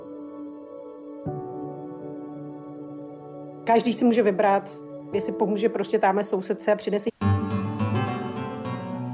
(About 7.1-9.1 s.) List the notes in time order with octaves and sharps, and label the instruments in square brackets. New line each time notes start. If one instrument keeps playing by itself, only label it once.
[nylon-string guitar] G2 [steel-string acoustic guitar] A3
[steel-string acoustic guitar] D4
[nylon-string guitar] A2 [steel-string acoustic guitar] D3
[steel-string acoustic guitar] D3
[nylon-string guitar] A2 [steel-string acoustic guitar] B3
[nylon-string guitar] C3 [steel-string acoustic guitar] F#4
[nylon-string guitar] B2 [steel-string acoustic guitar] G3
[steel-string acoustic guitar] A4
[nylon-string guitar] C3 [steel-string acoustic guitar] A3
[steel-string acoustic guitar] C4
[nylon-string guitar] B2 [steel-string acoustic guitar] F#3
[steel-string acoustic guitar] F#3
B2